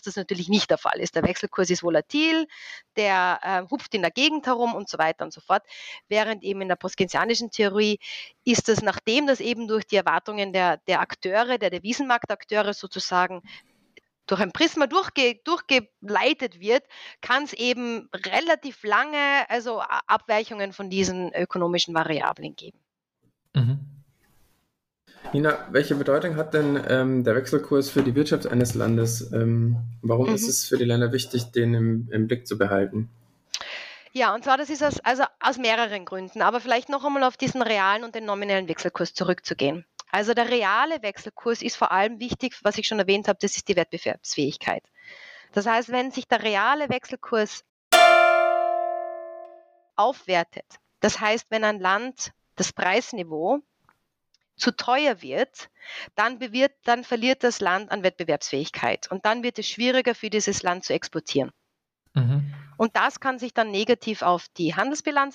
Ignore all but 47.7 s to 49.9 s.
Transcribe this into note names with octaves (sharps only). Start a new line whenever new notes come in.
F4 D5 E5 F5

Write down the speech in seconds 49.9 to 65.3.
aufwertet, das heißt, wenn ein Land das Preisniveau zu teuer wird, dann, bewirrt, dann verliert das Land an Wettbewerbsfähigkeit und dann wird es schwieriger für dieses Land zu exportieren. Mhm. Und das kann sich dann negativ auf die Handelsbilanz